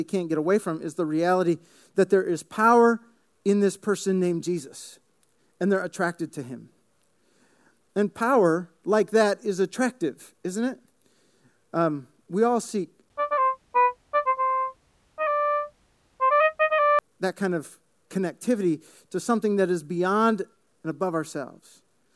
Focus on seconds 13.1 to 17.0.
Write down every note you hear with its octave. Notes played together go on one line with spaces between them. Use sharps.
D5
D5
C5
B4
D5
C5
C5
D#5
D5
C5
D5
D#5
D#5
D#5
D5